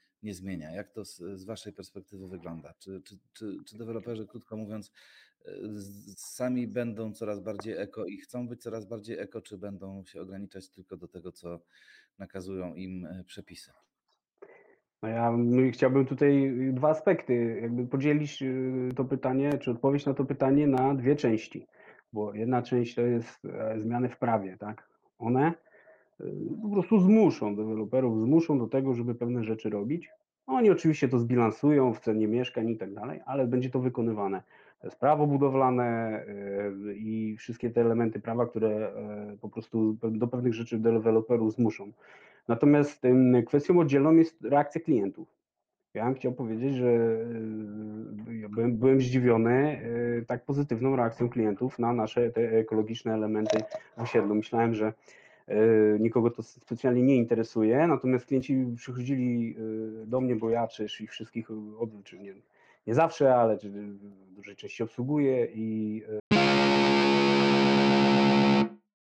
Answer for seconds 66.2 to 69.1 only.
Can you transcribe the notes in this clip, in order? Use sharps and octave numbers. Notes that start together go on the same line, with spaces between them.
G#3 F4